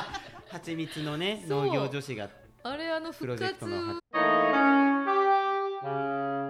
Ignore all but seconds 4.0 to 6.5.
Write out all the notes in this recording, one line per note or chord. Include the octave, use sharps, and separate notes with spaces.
E3 A3 A#3 D#4 C#5 D#5
C#4
G4
C#3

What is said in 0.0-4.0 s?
蜂蜜のね農業女子があれあの復活